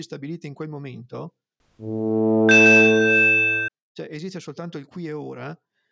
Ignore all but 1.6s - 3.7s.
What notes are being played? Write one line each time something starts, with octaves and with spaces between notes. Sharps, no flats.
A2
G6 E7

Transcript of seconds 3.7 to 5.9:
cioè esiste soltanto il qui e ora,